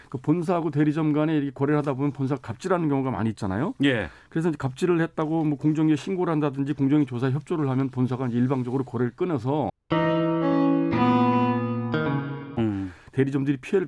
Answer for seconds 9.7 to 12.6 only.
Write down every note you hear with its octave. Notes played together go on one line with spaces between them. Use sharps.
E3 D#4
C#4
A#2 B3
D#3
C#3